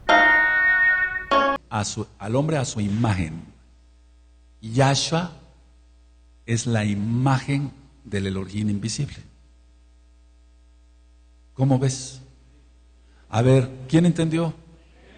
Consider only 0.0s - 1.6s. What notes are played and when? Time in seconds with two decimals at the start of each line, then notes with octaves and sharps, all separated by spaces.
0.09 D#4 F#4 F5
1.31 C#4 C#5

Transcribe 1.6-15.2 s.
a su, al hombre a su imagen. Yahshua es la imagen del Elohim invisible. ¿Cómo ves? A ver, ¿quién entendió?